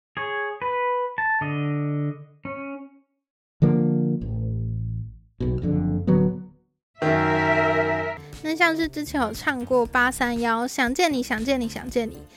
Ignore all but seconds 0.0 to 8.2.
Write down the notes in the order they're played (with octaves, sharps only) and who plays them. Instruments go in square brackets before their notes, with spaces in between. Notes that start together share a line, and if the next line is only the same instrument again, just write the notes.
[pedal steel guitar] G#4 C#5
B4
A5
D3 D#5
C#4
[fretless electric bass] D3 F3 A#3
A1
B1 B2
F#1 F2 D3
D1 D3 F#3 B3
[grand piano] F#2 D#3 [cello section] A#4 E5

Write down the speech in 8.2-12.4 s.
那像是之前有唱过八三夭，想见你想见你想见你，